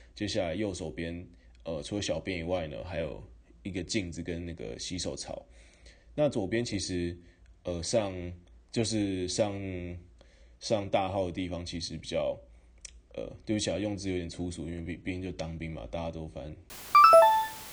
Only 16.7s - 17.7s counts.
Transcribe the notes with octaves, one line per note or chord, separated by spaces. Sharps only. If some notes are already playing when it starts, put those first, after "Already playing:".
D6
E6
E5
A5